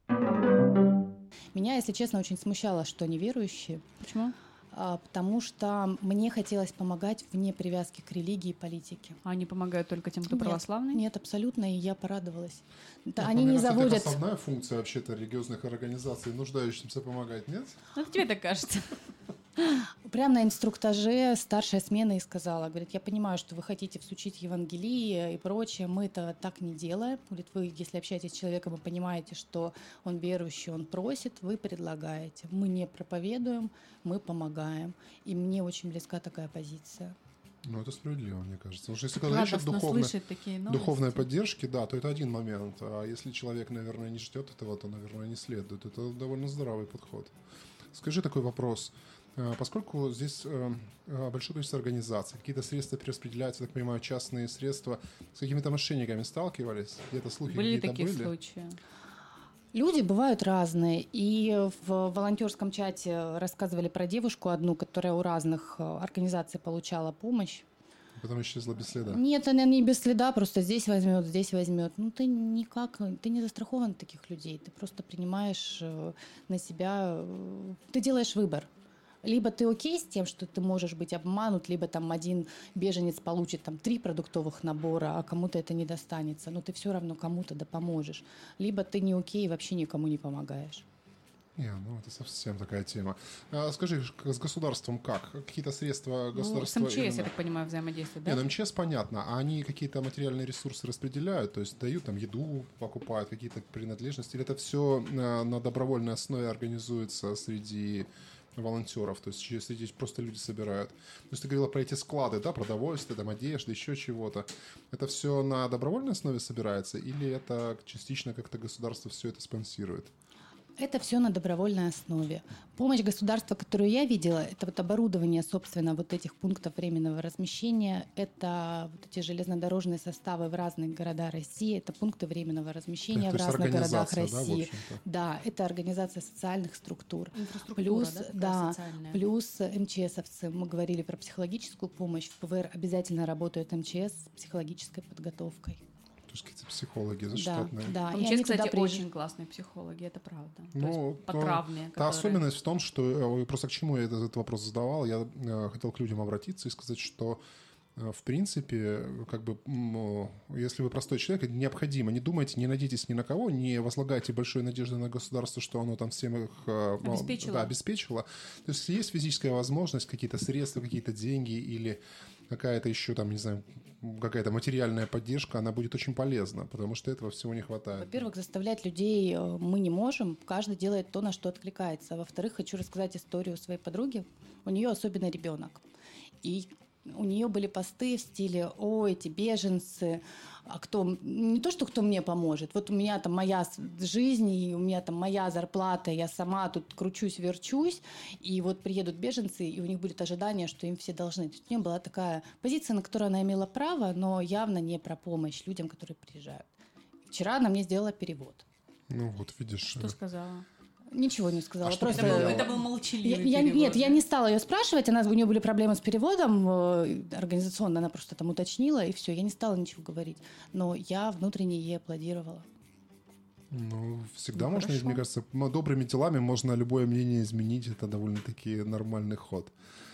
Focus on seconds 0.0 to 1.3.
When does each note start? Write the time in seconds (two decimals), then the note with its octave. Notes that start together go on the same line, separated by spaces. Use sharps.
0.09 A#2 B3
0.22 A2 G3
0.35 G#2
0.43 G2 B3
0.59 C3
0.75 G3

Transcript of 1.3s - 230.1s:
Меня, если честно, очень смущало, что они верующие. Почему? А, потому что мне хотелось помогать вне привязки к религии и политике. А они помогают только тем, кто нет, православный? Нет, абсолютно, и я порадовалась. Да, они не заводят... Это основная функция вообще-то религиозных организаций, нуждающимся помогать, нет? Ну, тебе так кажется. Прямо на инструктаже старшая смена и сказала, говорит, я понимаю, что вы хотите всучить Евангелие и прочее, мы это так не делаем. Говорит, вы, если общаетесь с человеком и понимаете, что он верующий, он просит, вы предлагаете. Мы не проповедуем, мы помогаем. И мне очень близка такая позиция. Ну, это справедливо, мне кажется. Потому что если когда о духовной, духовной поддержке, да, то это один момент. А если человек, наверное, не ждет этого, то, наверное, не следует. Это довольно здравый подход. Скажи такой вопрос. Э, поскольку здесь э, э, большое количество организаций, какие-то средства перераспределяются, так понимаю, частные средства, с какими-то мошенниками сталкивались? Где-то слухи были какие-то такие были? случаи? Люди бывают разные. И в волонтерском чате рассказывали про девушку одну, которая у разных организаций получала помощь. Потом исчезла без следа. Нет, она не без следа, просто здесь возьмет, здесь возьмет. Ну, ты никак, ты не застрахован от таких людей. Ты просто принимаешь на себя, ты делаешь выбор либо ты окей с тем, что ты можешь быть обманут, либо там один беженец получит там три продуктовых набора, а кому-то это не достанется, но ты все равно кому-то да поможешь. Либо ты не окей и вообще никому не помогаешь. Не, ну это совсем такая тема. А, скажи, с государством как? Какие-то средства государства? Ну, с МЧС, именно... я так понимаю, взаимодействуют, да? Нет, ну, МЧС понятно. А они какие-то материальные ресурсы распределяют? То есть дают там еду, покупают какие-то принадлежности? Или это все на, на добровольной основе организуется среди волонтеров, то есть среди просто люди собирают. То есть ты говорила про эти склады, да, продовольствие, там одежда, еще чего-то. Это все на добровольной основе собирается или это частично как-то государство все это спонсирует? Это все на добровольной основе. Помощь государства, которую я видела, это вот оборудование, собственно, вот этих пунктов временного размещения, это вот эти железнодорожные составы в разных городах России, это пункты временного размещения в разных городах России. Да, да, это организация социальных структур. Плюс, да, да плюс МЧСовцы. Мы говорили про психологическую помощь. В ПВР обязательно работают МЧС с психологической подготовкой какие-то психологи заштатные. Да, да. Сейчас, кстати, приезж... очень классные психологи, это правда. Ну, по травме. Та особенность в том, что э, просто к чему я этот, этот вопрос задавал, я э, хотел к людям обратиться и сказать, что э, в принципе, как бы, если вы простой человек, необходимо, не думайте, не надейтесь ни на кого, не возлагайте большой надежды на государство, что оно там всем их обеспечило. Да, обеспечило. То есть, если есть физическая возможность, какие-то средства, какие-то деньги или какая-то еще там, не знаю, какая-то материальная поддержка, она будет очень полезна, потому что этого всего не хватает. Во-первых, заставлять людей э, мы не можем, каждый делает то, на что откликается. Во-вторых, хочу рассказать историю своей подруги. У нее особенно ребенок. И у нее были посты в стиле «Ой, эти беженцы, а кто, не то, что кто мне поможет, вот у меня там моя жизнь, и у меня там моя зарплата, я сама тут кручусь, верчусь, и вот приедут беженцы, и у них будет ожидание, что им все должны. То есть у нее была такая позиция, на которую она имела право, но явно не про помощь людям, которые приезжают. Вчера она мне сделала перевод. Ну вот, видишь. Что сказала? Ничего не сказала. А просто... это, был, это был молчаливый я, я, Нет, я не стала ее спрашивать. Она, у нее были проблемы с переводом э, организационно. Она просто там уточнила, и все. Я не стала ничего говорить. Но я внутренне ей аплодировала. Ну, всегда ну, можно, хорошо. мне кажется, добрыми делами можно любое мнение изменить. Это довольно-таки нормальный ход.